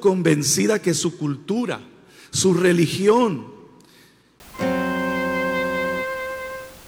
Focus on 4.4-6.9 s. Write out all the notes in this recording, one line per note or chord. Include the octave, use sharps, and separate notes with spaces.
F2 F#3 C4 C5